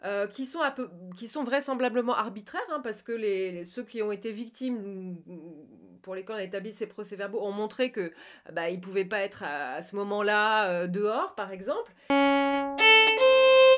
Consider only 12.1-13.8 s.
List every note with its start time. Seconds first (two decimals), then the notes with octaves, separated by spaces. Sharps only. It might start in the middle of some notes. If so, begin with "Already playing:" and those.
Already playing: C#4
12.79 A4
13.19 C5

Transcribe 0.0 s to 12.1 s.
qui, sont qui sont vraisemblablement arbitraires, hein, parce que les, ceux qui ont été victimes pour lesquels on a établi ces procès-verbaux ont montré que bah, ne pouvaient pas être à, ce moment-là dehors, par exemple.